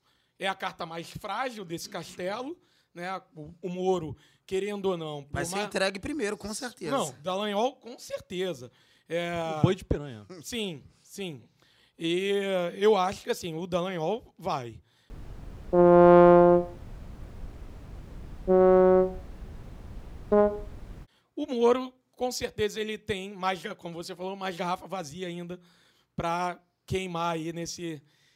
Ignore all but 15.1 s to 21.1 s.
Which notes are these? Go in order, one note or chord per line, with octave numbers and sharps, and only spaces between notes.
F3
F#3
G#3